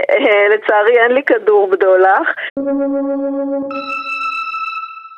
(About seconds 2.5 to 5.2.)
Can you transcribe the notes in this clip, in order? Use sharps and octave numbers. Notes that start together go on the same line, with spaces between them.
C#4
E6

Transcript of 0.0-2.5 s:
אה, לצערי אין לי כדור בדולח,